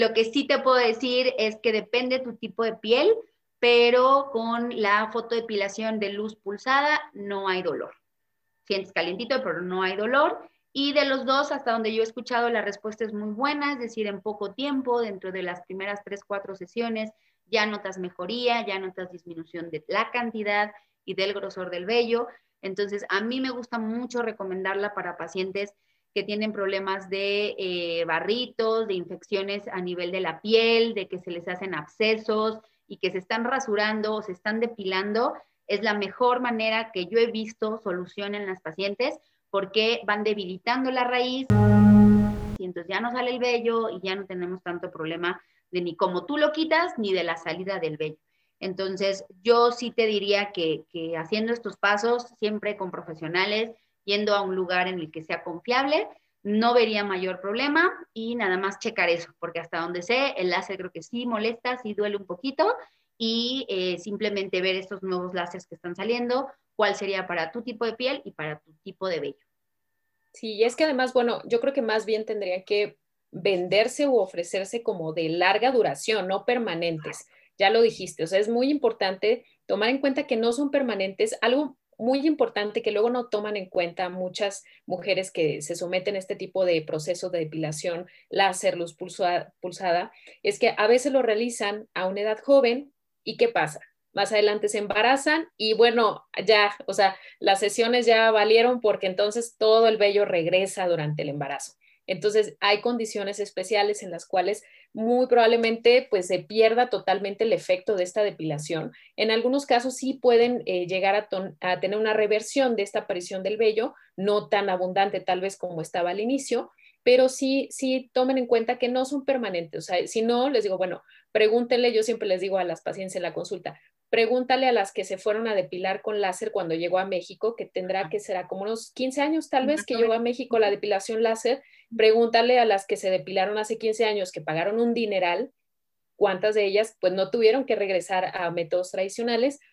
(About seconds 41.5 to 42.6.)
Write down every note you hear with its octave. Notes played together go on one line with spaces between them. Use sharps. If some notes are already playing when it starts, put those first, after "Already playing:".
Already playing: A2 G#3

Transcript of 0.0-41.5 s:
lo que sí te puedo decir es que depende tu tipo de piel, pero con la fotodepilación de luz pulsada no hay dolor. Sientes calientito, pero no hay dolor. Y de los dos, hasta donde yo he escuchado, la respuesta es muy buena, es decir, en poco tiempo, dentro de las primeras tres, cuatro sesiones, ya notas mejoría, ya notas disminución de la cantidad y del grosor del vello. Entonces, a mí me gusta mucho recomendarla para pacientes que tienen problemas de eh, barritos, de infecciones a nivel de la piel, de que se les hacen abscesos y que se están rasurando o se están depilando, es la mejor manera que yo he visto solución en las pacientes porque van debilitando la raíz